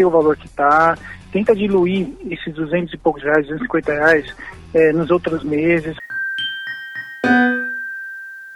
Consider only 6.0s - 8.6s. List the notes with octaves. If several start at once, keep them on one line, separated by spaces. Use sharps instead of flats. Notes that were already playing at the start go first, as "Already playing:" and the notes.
Already playing: A#6
G6
G7
A#6
A#6
B3 G6